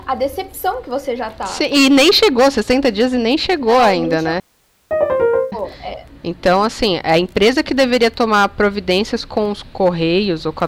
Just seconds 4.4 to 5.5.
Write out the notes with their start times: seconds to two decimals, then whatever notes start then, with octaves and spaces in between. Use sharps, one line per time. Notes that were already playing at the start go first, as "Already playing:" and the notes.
4.91 D#5
5.01 D5
5.10 C5
5.20 A#4
5.33 C5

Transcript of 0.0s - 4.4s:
A decepção que você já tá. Sim, e nem chegou, 60 dias e nem chegou não, ainda, nem né?